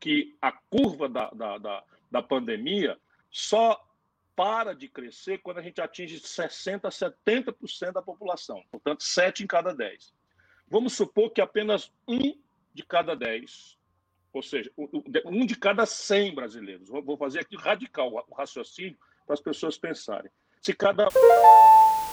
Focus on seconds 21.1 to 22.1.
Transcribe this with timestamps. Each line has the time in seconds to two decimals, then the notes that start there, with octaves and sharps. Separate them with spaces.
21.15 C5
21.22 A#4
21.29 F5
21.36 D5
21.43 A5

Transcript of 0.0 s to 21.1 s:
que a curva da, da, da, da pandemia só para de crescer quando a gente atinge 60%, 70% da população. Portanto, 7 em cada 10. Vamos supor que apenas um de cada 10, ou seja, um de cada 100 brasileiros, vou fazer aqui radical o raciocínio para as pessoas pensarem. Se cada